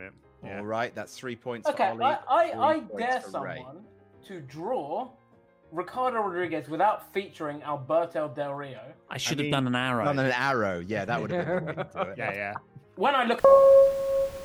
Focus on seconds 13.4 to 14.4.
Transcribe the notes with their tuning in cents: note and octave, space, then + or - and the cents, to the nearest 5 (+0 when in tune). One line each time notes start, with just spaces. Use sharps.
C#5 -25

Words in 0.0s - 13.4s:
it. all right, that's three points Okay, for Ollie. I, I, I dare for Ray. someone to draw Ricardo Rodriguez without featuring Alberto Del Rio. I should mean, have done an arrow. Done an arrow. Yeah, that would have been the way to do. Yeah, yeah. When I look